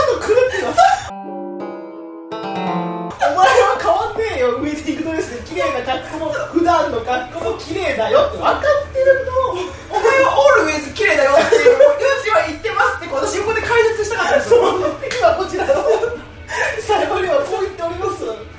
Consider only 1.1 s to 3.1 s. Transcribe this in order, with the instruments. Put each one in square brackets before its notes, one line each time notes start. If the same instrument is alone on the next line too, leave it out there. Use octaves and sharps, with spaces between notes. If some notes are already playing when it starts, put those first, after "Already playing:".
Already playing: [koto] G3
[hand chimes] D4 F4 G#4 C#5
[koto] G#3 [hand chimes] E4 G#4 B4
[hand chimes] E4 G#4 B4
[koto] A3 [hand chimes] E4 G#4 B4
[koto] G3
F#3
[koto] F3 [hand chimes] E4 G#4 B4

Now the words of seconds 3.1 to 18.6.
前は変わんねえよウェディングドレスで綺麗な格好も普段の格好も綺麗だよって分かってるのお前はオールウェイズ綺麗だよっていうルーチは言ってますって私横で解説したかったんですそう今こちらの最後にはこう言っております